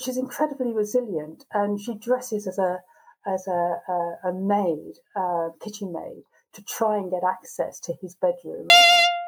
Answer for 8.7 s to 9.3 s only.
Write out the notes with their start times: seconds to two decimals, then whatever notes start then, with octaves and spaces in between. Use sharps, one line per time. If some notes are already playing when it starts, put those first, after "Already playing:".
Already playing: F5